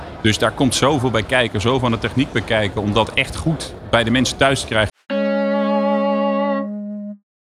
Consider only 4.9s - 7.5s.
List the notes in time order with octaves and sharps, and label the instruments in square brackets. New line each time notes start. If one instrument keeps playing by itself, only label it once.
[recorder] G#3 [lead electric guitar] C#4